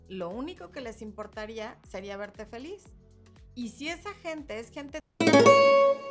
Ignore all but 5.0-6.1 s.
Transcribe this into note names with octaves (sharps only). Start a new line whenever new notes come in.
E4
D#4
C#4
A#4
C#5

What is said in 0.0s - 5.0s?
lo único que les importaría sería verte feliz. Y si esa gente es gente